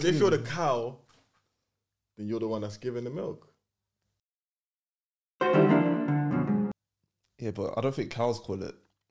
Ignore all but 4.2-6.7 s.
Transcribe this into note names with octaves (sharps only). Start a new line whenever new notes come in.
F#4 C5
D3 D#3 G3 E4
F3 A#3 D4 E4
D3
F#2 B2 F3
G#2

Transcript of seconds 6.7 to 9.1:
yeah, but I don't think cows call it